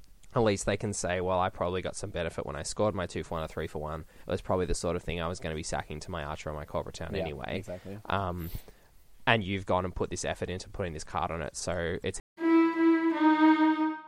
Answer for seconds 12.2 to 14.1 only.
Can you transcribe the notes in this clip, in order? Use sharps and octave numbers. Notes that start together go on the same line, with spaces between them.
E4
E4
D#4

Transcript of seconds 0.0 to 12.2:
at least they can say, well, I probably got some benefit when I scored my two for one or three for one. It was probably the sort of thing I was going to be sacking to my archer or my Corporate Town yeah, anyway. Exactly. Um, and you've gone and put this effort into putting this card on it, so it's